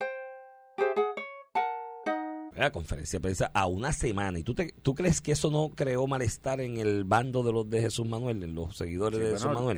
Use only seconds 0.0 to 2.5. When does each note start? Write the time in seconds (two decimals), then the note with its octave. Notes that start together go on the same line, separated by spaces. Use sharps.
0.01 C5 G5
0.78 G4 G#4 C5 E5
0.96 G#4 F#5
1.17 C#5
1.55 A#4 F#5 A5
2.06 D#4 D#5 F#5